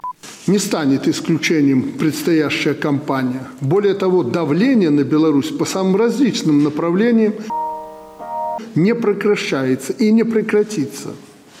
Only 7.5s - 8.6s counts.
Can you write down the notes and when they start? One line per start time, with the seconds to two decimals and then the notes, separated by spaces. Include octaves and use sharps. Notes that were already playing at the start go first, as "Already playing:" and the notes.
Already playing: G3 D#4 A#4
8.19 D#3 A#3 D#4 A#4